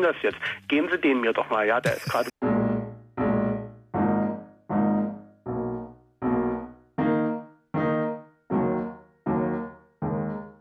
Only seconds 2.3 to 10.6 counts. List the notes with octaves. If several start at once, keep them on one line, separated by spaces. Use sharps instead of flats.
B1 A#2 G#3
B1 A#2 G#3
G#1 G#2 F3 A#3 D#4
G#1 G#2 F3 A#3 D#4
B1 B2 A#3
B1 B2 A#3
D#3 A#3 D#4
D#3 A#3 D#4
D#2 D#3 F#3 A#3
D#2 D#3 F#3 A#3
D#2 D#3 G#3 D#4